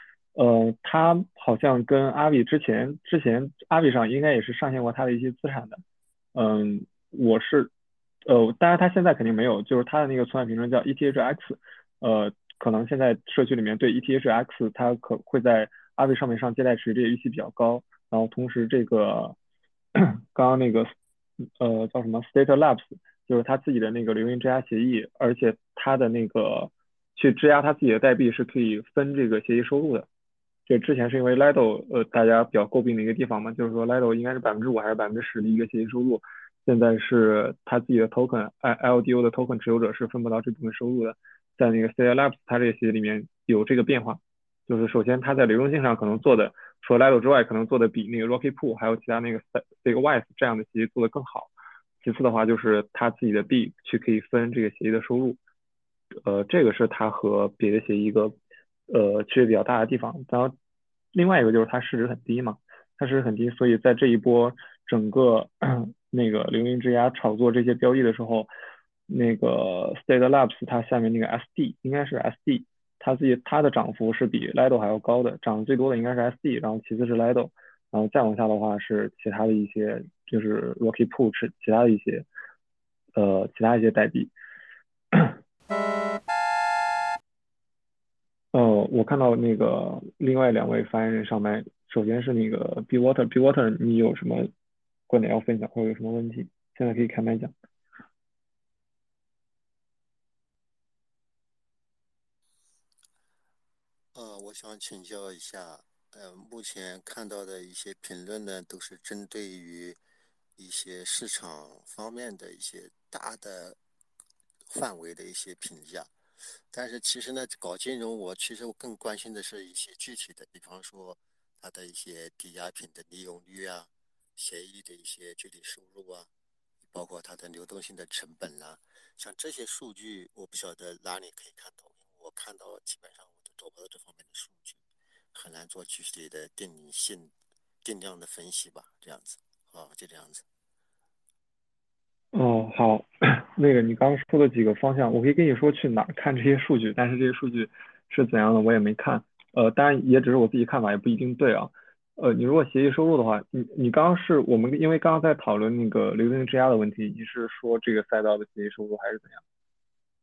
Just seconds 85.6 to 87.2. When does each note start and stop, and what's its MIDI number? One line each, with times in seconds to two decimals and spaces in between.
85.70 86.16 55
85.70 86.16 56
85.70 86.16 76
86.28 87.15 77
86.28 87.15 80
86.28 87.15 81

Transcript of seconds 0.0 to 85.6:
呃，它好像跟阿 V 之前之前阿 V 上应该也是上线过它的一些资产的。嗯，我是，呃，当然他现在肯定没有，就是他的那个存款凭证叫 ETHX，呃，可能现在社区里面对 ETHX 它可会在阿伟上面上借贷池这个预期比较高，然后同时这个 刚刚那个 呃叫什么 State Labs，就是他自己的那个流云质押协议，而且他的那个去质押他自己的代币是可以分这个协议收入的。就之前是因为 Lido 呃大家比较诟病的一个地方嘛，就是说 Lido 应该是百分之五还是百分之十的一个协议收入，现在是他自己的 token L LDO 的 token 持有者是分不到这部分收入的，在那个 c l Labs 它这个协议里面有这个变化，就是首先它在流动性上可能做的 除了 Lido 之外，可能做的比那个 Rocky Pool 还有其他那个 这个 Wise 这样的协议做的更好，其次的话就是它自己的币去可以分这个协议的收入，呃这个是它和别的协议一个。呃，区别比较大的地方，然后另外一个就是它市值很低嘛，它市值很低，所以在这一波整个那个流云质押炒作这些标的的时候，那个 State Labs 它下面那个 SD 应该是 SD，它自己它的涨幅是比 Lido 还要高的，涨最多的应该是 SD，然后其次是 Lido，然后再往下的话是其他的一些就是 Rocky Push 其他的一些 呃其他一些代币。